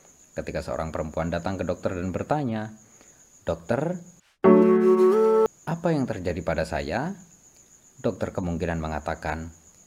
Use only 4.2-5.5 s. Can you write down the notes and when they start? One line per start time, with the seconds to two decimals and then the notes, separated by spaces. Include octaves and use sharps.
4.44 F#3 A3 D4
4.62 F#4
4.80 F#4
4.97 F#4
5.14 A4